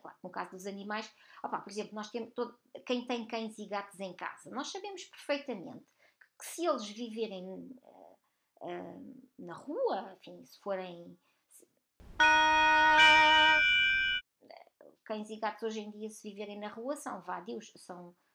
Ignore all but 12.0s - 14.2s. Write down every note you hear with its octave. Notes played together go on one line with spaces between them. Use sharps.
D#4 F#6 D#7
G6 D7 F#7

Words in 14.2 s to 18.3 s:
cães e gatos hoje em dia se viverem na rua são vádios, são,